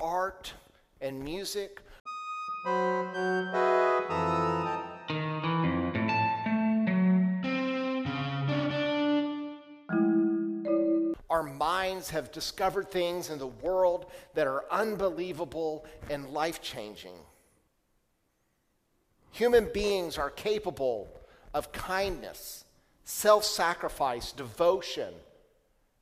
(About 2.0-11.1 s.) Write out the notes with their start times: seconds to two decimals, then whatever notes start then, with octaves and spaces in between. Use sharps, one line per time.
2.06 D#6
2.65 F#3 C5 B5
3.14 F#3 G6
3.53 F#4 G#4 B4 D#5 E5
4.09 F2 E3 A4 A#5 D#6 E6
4.65 D#5 G5 A5 A#5
5.10 D#3
5.44 E3
5.64 F2
5.95 A2
6.09 A5
6.46 A3
6.87 F#3
7.44 C4
8.06 C#3
8.49 C#4 D4
8.71 D4
9.89 F3 G#3 A3 E4
10.65 E4 C#5 D5